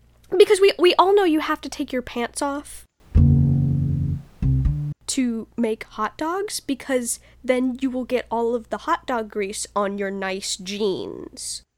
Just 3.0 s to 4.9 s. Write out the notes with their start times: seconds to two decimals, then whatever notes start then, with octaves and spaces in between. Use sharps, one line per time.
3.15 F#1 E2
4.42 C2
4.65 D3